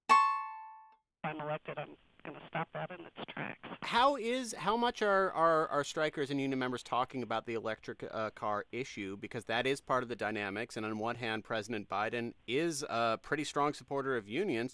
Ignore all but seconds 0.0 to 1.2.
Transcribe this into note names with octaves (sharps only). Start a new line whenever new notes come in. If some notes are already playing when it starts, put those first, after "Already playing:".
A5 C6 C#6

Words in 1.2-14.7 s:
I'm elected, I'm going to stop that in its tracks. How is how much are are, are strikers and union members talking about the electric uh, car issue? Because that is part of the dynamics. And on one hand, President Biden is a pretty strong supporter of unions